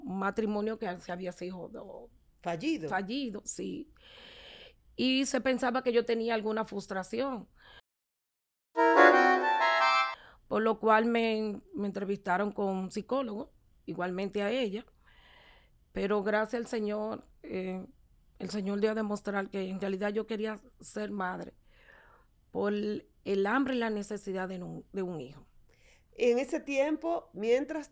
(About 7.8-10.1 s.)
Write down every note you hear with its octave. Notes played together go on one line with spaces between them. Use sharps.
E4 A#4
D4 F4 F#4 G#4 B4 C#5
C4 F#4 G5
A5
E5 G#5 A#5 C6
G5 C6 D6 E6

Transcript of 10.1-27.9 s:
por lo cual me, entrevistaron con un psicólogo, igualmente a ella. Pero gracias al Señor, eh, el Señor dio a demostrar que en realidad yo quería ser madre por el hambre y la necesidad de un, de un hijo. En ese tiempo, mientras